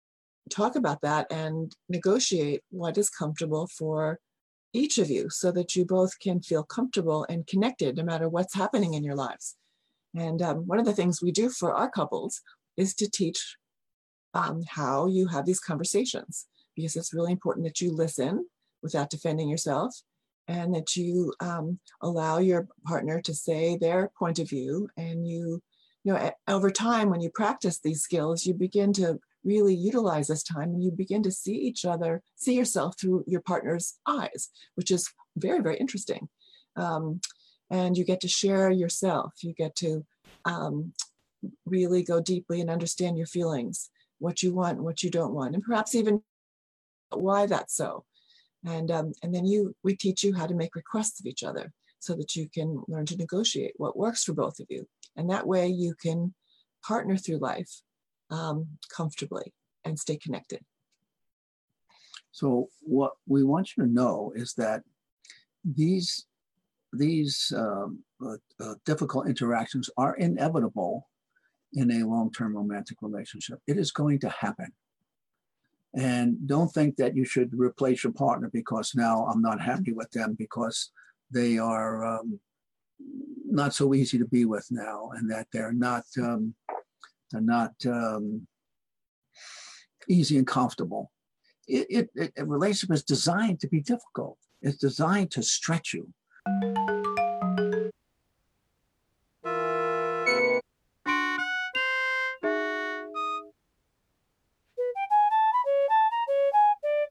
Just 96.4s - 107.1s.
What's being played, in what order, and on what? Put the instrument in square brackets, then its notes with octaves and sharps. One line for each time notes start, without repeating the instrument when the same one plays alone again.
[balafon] G3
A#4
A5
G#4
D6
F5
F#3
G#4
A4
[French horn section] E3 A#4 [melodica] F4 E5
[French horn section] G#2 C3 A#3 [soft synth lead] B4 [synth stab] C#7
[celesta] D4 C6 D7 [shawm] F#4
[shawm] F#5 [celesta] F#6
[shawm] C5 [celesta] F7
[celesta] D#4 G#4 E5 [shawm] F#4
[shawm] D#6
[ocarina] B4
G5
G#5
A5
B5
C#5
A5
A#5
C#5
G#5
D5